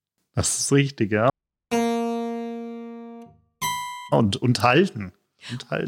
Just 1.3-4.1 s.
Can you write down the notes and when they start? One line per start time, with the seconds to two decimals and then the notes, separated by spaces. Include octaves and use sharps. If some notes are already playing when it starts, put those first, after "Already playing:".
1.72 A#3
3.62 B5 C6